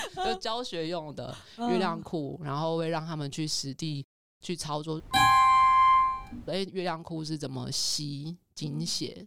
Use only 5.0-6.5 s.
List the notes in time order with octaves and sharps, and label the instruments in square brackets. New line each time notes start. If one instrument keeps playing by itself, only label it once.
[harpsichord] G5 G#5 [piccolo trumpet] C6